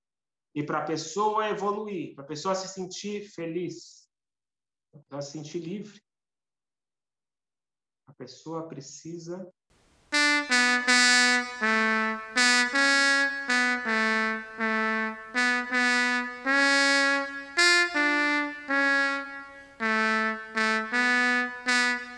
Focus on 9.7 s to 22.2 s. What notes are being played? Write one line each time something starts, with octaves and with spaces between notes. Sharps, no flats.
D4
B3
B3
A3
B3
C#4
B3
A3
A3
B3
B3
C#4
F4
D4
C#4
A3
A3
B3
B3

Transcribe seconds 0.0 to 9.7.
E para a pessoa evoluir, para a pessoa se sentir feliz, para se sentir livre, a pessoa precisa